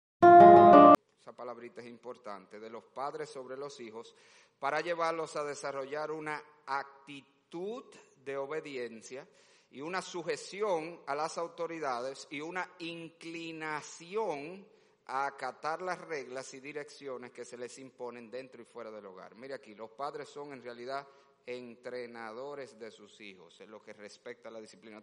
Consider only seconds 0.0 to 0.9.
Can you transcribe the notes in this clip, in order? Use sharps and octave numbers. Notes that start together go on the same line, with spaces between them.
F4
G#3
G#3
D4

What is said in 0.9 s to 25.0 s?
esa palabrita es importante, de los padres sobre los hijos para llevarlos a desarrollar una actitud de obediencia y una sujeción a las autoridades y una inclinación a acatar las reglas y direcciones que se les imponen dentro y fuera del hogar. Mire aquí, los padres son en realidad entrenadores de sus hijos en lo que respecta a la disciplina.